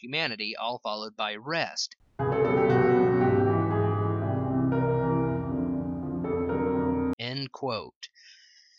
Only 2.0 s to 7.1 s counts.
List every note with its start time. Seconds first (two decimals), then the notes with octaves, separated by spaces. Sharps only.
2.19 C#2 G#4
2.32 A4
2.44 B2 A4
2.48 F#3
2.57 G4
2.69 C#2 F#4
2.95 B2 F#3
3.20 G#2 G4
3.46 E3
3.71 G#2 G#4
3.97 E3
4.21 C2
4.47 C3 E3
4.72 C2 A#4
4.98 C3 E3
5.23 F2
5.48 D3 F3
5.73 F2
5.99 D3 F3
6.24 F2 A4
6.49 D3 F#3 A#4
6.74 F2